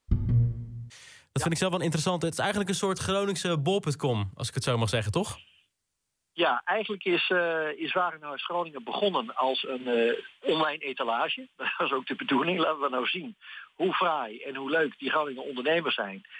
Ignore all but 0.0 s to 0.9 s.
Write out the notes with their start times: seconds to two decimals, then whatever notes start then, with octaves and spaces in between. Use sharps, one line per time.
0.11 A2
0.29 A#2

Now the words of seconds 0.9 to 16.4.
Dat vind ik zelf wel interessant. Het is eigenlijk een soort Groningse bol.com, als ik het zo mag zeggen, toch? Ja, eigenlijk is, uh, is Warenhuis Groningen begonnen als een uh, online etalage. Dat was ook de bedoeling. Laten we nou zien hoe fraai en hoe leuk die Groningen ondernemers zijn.